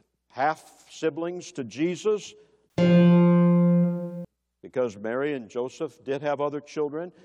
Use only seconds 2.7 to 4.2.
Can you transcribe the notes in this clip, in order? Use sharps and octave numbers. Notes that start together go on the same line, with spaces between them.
F3